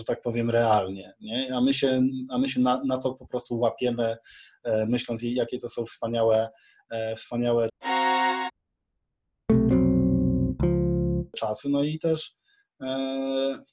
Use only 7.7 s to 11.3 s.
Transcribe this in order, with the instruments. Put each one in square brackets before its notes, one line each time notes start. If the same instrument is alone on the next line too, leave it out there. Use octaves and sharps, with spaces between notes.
[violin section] C4 F#4 F5 A#5 G#6
[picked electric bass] B1 C3 A3
F1 B1 F#3 C4
C#2 F3